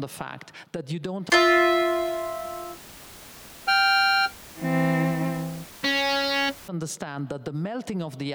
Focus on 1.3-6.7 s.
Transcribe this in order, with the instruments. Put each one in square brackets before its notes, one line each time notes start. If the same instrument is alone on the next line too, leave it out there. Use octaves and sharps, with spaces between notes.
[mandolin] F4 E5
[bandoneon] G5 F6
[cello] E3 C4
[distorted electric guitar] C#4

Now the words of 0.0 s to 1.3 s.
the fact that you don't